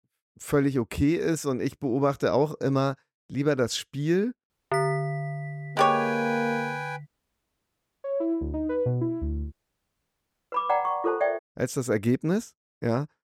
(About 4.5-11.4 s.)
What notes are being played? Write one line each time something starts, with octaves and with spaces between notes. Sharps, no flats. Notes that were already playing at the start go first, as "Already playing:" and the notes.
D3 B6
G#3 A#3 G4 B4 C#5 G5 G#5
C#5
E4
D2
D#4
B4
B2
E4
D2
B4 B5 D6
D5 F#5 G5 A#5
C#6
F4 A4 A#4 C5 A5
D5 E5 G5